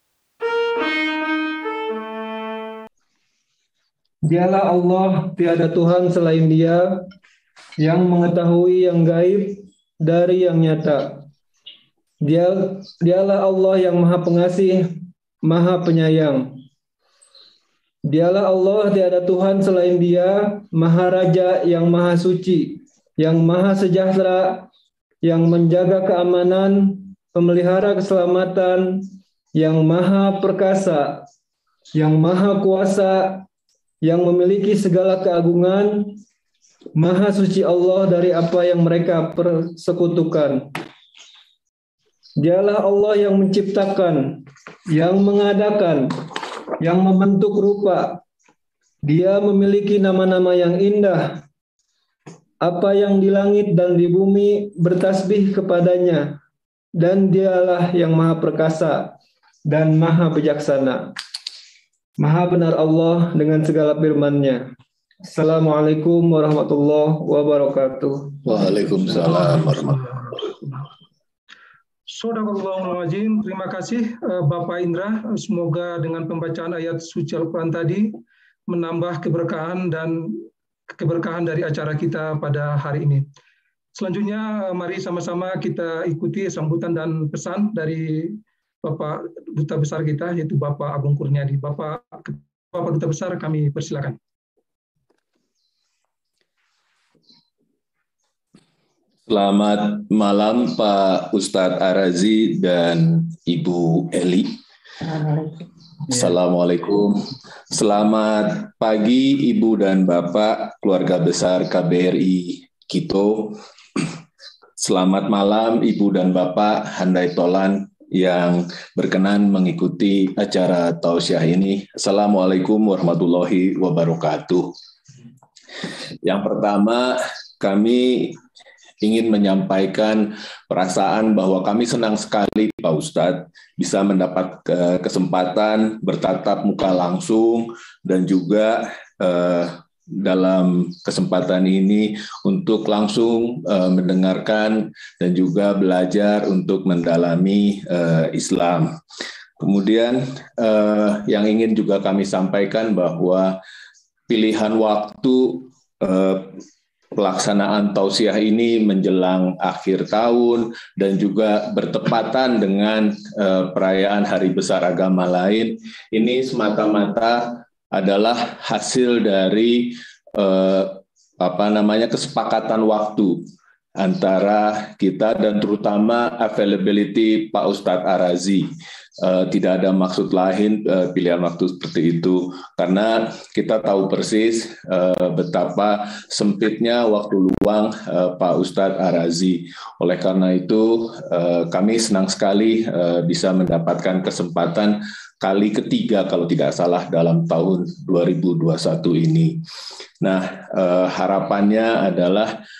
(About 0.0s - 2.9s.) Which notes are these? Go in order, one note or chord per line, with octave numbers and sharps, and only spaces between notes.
A#4
D#4
D#4
A4
A3